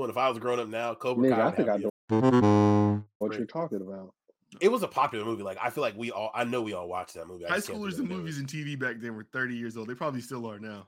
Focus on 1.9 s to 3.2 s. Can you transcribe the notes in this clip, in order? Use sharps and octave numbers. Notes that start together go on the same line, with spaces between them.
A2
C3
B2
G#2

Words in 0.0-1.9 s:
And if I was growing up now, Cobra Nigga, Kai, I think I me know